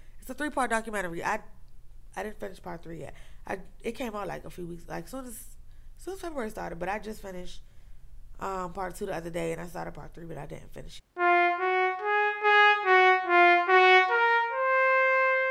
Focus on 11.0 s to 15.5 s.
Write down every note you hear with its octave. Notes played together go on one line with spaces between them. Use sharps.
F4
F#4
G#4
G#4
F#4
F4
F#4
A#4
C5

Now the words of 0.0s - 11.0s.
it's a three part documentary. I I didn't finish part three yet. I it came out like a few weeks like soon as soon as February started. But I just finished um, part two the other day, and I started part three, but I didn't finish